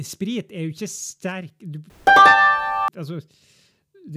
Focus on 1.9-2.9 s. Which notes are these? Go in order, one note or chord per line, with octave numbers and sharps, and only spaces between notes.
G5
D6
A5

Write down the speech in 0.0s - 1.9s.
sprit er jo ikke sterk du,